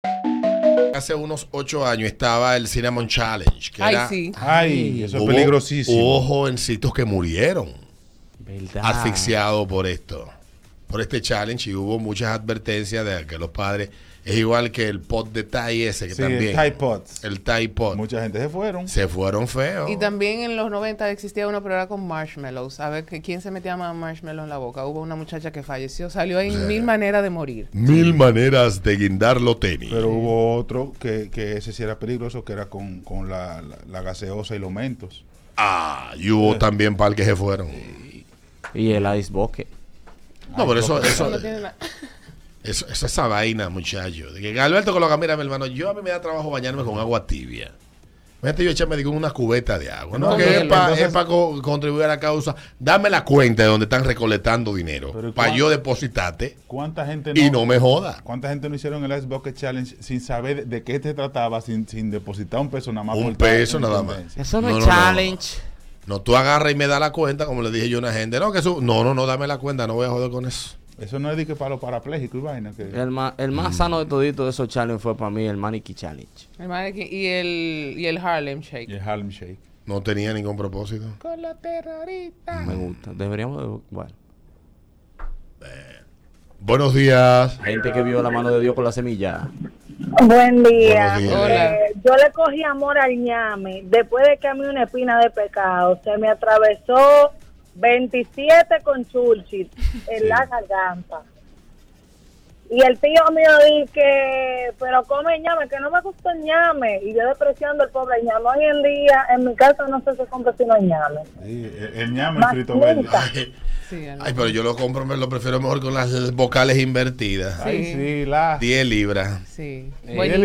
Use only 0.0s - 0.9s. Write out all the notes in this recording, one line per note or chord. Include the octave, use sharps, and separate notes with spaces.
G3 F#5
B3 D#4
G3 E5
B3 D#4 D#5
B4